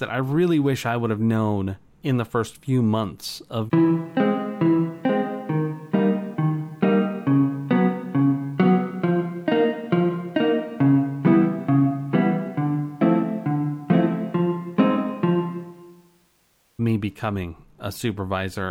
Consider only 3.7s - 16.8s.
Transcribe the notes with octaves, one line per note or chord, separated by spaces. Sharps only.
E3
G#3 C4
E3
G#3 C4
D#3
G3 A#3 D#4
D#3
G3 A#3 D#4
C#3
F#3 B3
C#3
F#3 B3
F3
A#3 D#4
F3
A#3 D#4
C#3
E3 G3 B3 E4
C#3
E3 G3 B3 E4
D3
F3 A3 C4 E4
D3
F3 A3 C4 E4
F3
G#3 C4 D#4
F3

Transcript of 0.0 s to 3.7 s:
that I really wish I would have known in the first few months of